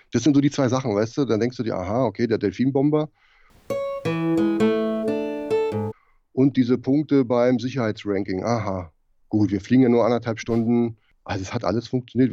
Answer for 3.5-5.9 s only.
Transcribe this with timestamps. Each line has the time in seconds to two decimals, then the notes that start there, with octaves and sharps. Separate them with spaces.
3.70 C#5
4.05 E3
4.37 G#3
4.60 A3
5.08 D4
5.50 A4
5.72 G#2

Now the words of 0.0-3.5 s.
Das sind so die zwei Sachen, weißt du? Dann denkst du dir, aha, okay, der Delfinbomber